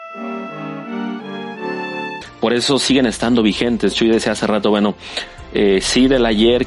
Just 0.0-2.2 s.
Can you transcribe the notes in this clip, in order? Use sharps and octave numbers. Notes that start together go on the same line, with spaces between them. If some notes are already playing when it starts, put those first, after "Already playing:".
Already playing: E5
G3 A#3 C#4
D#3 G#3 C#4
G3 A#3 D4 F#5
D3 G3 A#3 G#5
D3 F#3 A3 C4 A5